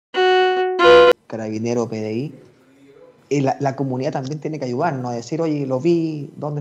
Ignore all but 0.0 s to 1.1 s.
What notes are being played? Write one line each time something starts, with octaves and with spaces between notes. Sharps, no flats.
F#4
F4 B4